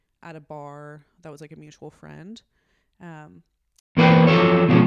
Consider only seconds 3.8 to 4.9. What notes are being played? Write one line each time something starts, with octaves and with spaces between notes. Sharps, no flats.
E2 A#3 B4 C5 G5
F3 F#3 A4 C#5
B2 E3 F3 G3 G#3 C#4